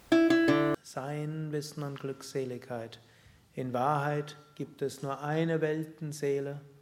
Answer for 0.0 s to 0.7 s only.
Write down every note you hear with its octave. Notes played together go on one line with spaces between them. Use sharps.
E4
E4
D3